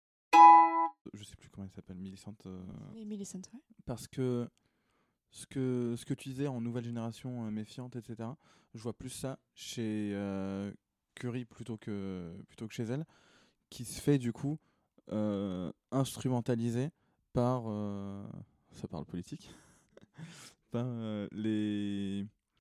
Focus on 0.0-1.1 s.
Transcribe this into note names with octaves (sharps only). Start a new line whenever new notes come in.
E4 G#5 B5